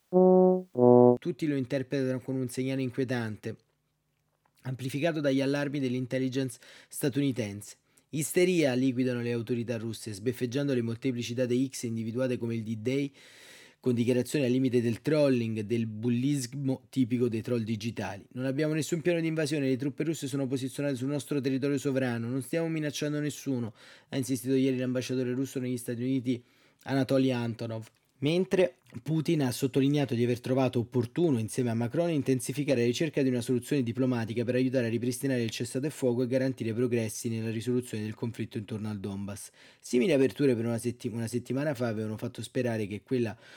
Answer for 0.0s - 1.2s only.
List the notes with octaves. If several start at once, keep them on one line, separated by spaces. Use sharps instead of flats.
F#3
B2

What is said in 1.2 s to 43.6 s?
Tutti lo interpretano con un segnale inquietante, amplificato dagli allarmi dell'intelligence statunitense. Isteria liquidano le autorità russe, sbeffeggiando le molteplici date X individuate come il D-Day, con dichiarazioni al limite del trolling, del bullismo tipico dei troll digitali. Non abbiamo nessun piano di invasione, le truppe russe sono posizionate sul nostro territorio sovrano, non stiamo minacciando nessuno, ha insistito ieri l'ambasciatore russo negli Stati Uniti Anatoly Antonov. Mentre Putin ha sottolineato di aver trovato opportuno, insieme a Macron, intensificare la ricerca di una soluzione diplomatica per aiutare a ripristinare il cessate fuoco e garantire progressi nella risoluzione del conflitto intorno al Donbass. Simili aperture per una, setti- una settimana fa avevano fatto sperare che quella